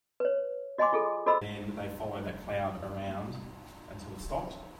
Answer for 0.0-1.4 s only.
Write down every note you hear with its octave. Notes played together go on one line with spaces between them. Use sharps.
B4 C#5
F#4 D#5 F#5 G#5 C6 D6
F4 G#4 A4
F#4 A4 C5 D#5 B5 E6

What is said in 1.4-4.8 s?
then they follow that cloud around until it stopped.